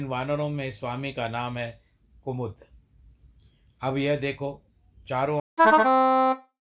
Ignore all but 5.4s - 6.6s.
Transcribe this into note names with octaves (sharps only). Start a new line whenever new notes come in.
E4
A3
D#4
A3
C4